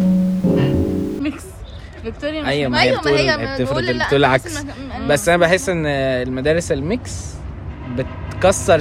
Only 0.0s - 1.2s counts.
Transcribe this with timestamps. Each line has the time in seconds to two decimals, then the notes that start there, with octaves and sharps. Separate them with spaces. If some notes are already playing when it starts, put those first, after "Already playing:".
Already playing: G#2 D#3 F#3
0.44 F#2 D#3 F3 G#3 C#4 F#4
0.59 C#3
0.73 F2
0.87 F#2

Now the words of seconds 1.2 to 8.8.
mix. فيكتوريا مش أيوه ما هي أيوه ما بتقول هي بتفرض بتقول أنا العكس بس أنا بحس إن المدارس ال mix بتكسر